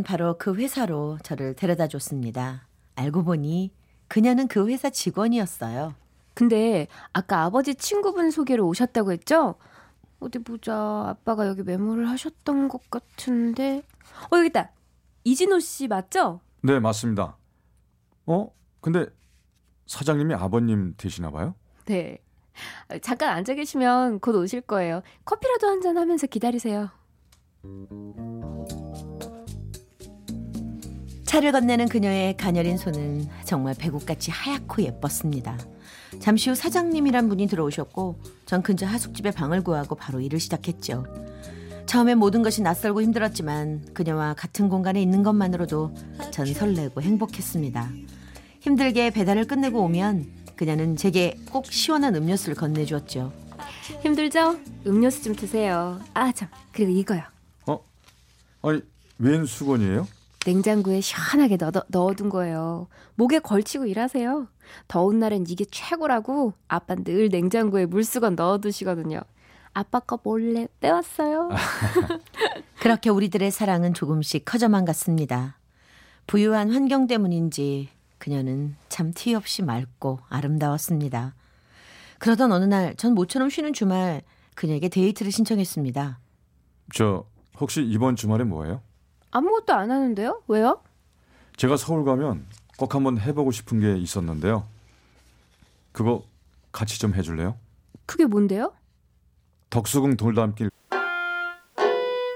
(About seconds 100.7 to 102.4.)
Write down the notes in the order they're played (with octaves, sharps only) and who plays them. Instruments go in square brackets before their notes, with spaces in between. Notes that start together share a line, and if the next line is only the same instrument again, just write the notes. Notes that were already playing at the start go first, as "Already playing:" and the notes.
[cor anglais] F4 [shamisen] G4
[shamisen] F#3 G#3 F4 [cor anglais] B4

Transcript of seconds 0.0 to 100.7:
바로 그 회사로 저를 데려다 줬습니다. 알고 보니 그녀는 그 회사 직원이었어요. 근데 아까 아버지 친구분 소개로 오셨다고 했죠? 어디 보자. 아빠가 여기 메모를 하셨던 것 같은데. 어, 여기 있다. 이진호 씨 맞죠? 네, 맞습니다. 어? 근데 사장님이 아버님 되시나 봐요? 네. 잠깐 앉아 계시면 곧 오실 거예요. 커피라도 한잔 하면서 기다리세요. 차를 건네는 그녀의 가녀린 손은 정말 배꼽같이 하얗고 예뻤습니다. 잠시 후 사장님이란 분이 들어오셨고 전 근처 하숙집에 방을 구하고 바로 일을 시작했죠. 처음에 모든 것이 낯설고 힘들었지만 그녀와 같은 공간에 있는 것만으로도 전 설레고 행복했습니다. 힘들게 배달을 끝내고 오면 그녀는 제게 꼭 시원한 음료수를 건네주었죠. 힘들죠? 음료수 좀 드세요. 아, 참. 그리고 이거요. 어? 아니, 웬 수건이에요? 냉장고에 시원하게 넣어, 넣어 둔 거예요. 목에 걸치고 일하세요. 더운 날엔 이게 최고라고 아빠 늘 냉장고에 물수건 넣어두시거든요. 아빠 거 몰래 빼왔어요. 그렇게 우리들의 사랑은 조금씩 커져만 갔습니다. 부유한 환경 때문인지 그녀는 참티 없이 맑고 아름다웠습니다. 그러던 어느 날전 모처럼 쉬는 주말 그녀에게 데이트를 신청했습니다. 저 혹시 이번 주말에 뭐예요? 아무것도 안 하는데요? 왜요? 제가 서울 가면 꼭 한번 해보고 싶은 게 있었는데요. 그거 같이 좀 해줄래요? 그게 뭔데요? 덕수궁 돌담길